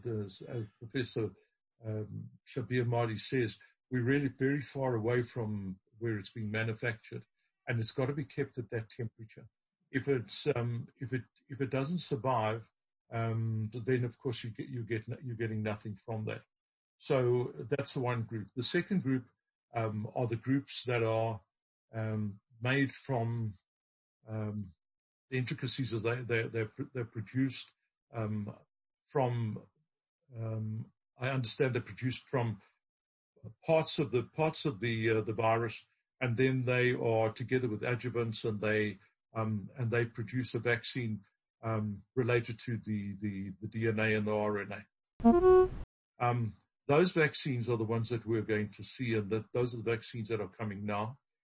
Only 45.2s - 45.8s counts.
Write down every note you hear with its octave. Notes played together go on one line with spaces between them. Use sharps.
A#3
F4
F#4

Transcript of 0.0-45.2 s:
As, as Professor, um, Shabir Madhi says, we're really very far away from where it's being manufactured and it's got to be kept at that temperature. If it's, um, if it, if it doesn't survive, um, then of course you get, you get, you're getting nothing from that. So that's the one group. The second group um, are the groups that are um, made from um, the intricacies of they they they're, they're produced um, from. Um, I understand they're produced from parts of the parts of the uh, the virus, and then they are together with adjuvants, and they um, and they produce a vaccine related to the, the the DNA and the RNA.